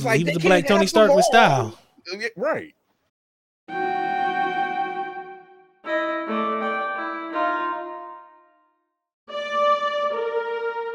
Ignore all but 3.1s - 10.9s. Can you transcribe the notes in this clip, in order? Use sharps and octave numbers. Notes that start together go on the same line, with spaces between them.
F#4 G5
E4 D#5
A3 D5
D5 G5
E4
D#4 F4
D5
A#4